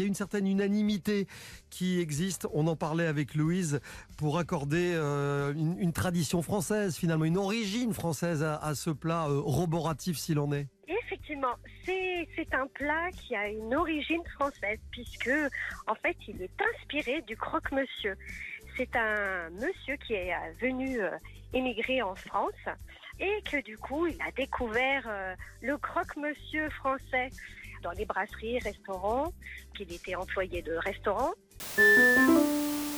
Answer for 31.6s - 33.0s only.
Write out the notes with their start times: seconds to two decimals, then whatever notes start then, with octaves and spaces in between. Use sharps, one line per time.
31.78 G#3 A6
31.97 B3
32.16 C4
32.28 E4
32.35 D4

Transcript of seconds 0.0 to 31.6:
a une certaine unanimité qui existe. On en parlait avec Louise pour accorder euh, une, une tradition française, finalement, une origine française à, à ce plat euh, roboratif s'il en est. Effectivement, c'est c'est un plat qui a une origine française puisque en fait il est inspiré du croque-monsieur. C'est un monsieur qui est euh, venu euh, émigrer en France et que du coup il a découvert euh, le croque-monsieur français dans les brasseries, restaurants, qu'il était employé de restaurant.